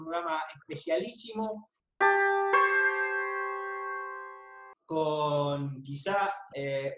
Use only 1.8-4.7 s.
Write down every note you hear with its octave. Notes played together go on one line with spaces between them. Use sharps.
G4 A5
C5 C#5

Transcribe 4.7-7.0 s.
con quizá eh,